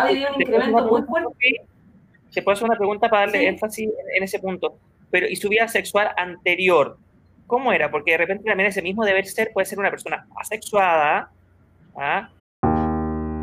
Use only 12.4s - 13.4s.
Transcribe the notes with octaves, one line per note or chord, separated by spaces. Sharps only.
D#2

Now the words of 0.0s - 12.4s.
habido un incremento muy fuerte. Se puede hacer una pregunta para darle énfasis en ese punto. Pero, ¿y su vida sexual anterior? ¿Cómo era? Porque de repente también ese mismo deber ser puede ser una persona asexuada, ¿ah?